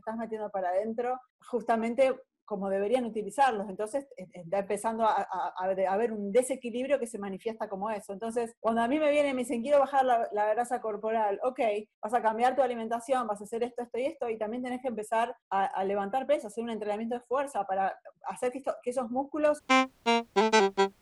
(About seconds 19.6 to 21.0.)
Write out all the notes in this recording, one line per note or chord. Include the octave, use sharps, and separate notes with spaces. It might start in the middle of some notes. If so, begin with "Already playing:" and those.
C4
A#3
G3
A3
A3
G3
G3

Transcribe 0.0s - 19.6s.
estás metiendo para adentro, justamente como deberían utilizarlos. Entonces eh, está empezando a, haber un desequilibrio que se manifiesta como eso. Entonces, cuando a mí me viene y me dicen, quiero bajar la, grasa corporal, ok, vas a cambiar tu alimentación, vas a hacer esto, esto y esto, y también tenés que empezar a, levantar peso, hacer un entrenamiento de fuerza para hacer que, esos músculos